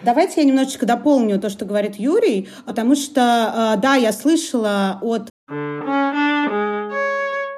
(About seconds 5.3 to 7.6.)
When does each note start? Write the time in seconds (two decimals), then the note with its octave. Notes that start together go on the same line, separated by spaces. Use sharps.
5.50 D3
5.84 C#4
6.14 D4
6.50 G#3
6.92 C#5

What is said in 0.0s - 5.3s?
Давайте я немножечко дополню то, что говорит Юрий, потому что, э, да, я слышала от